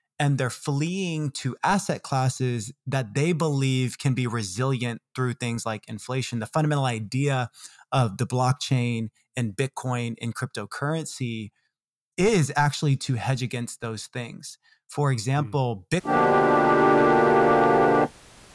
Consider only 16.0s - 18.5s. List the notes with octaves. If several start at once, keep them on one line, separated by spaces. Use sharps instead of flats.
B2 D3 F3 A#3 D4 G4